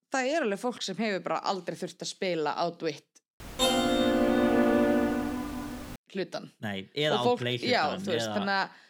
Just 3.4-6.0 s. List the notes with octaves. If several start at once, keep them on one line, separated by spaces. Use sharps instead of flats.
A#2 B3 C4 D4 C5 F5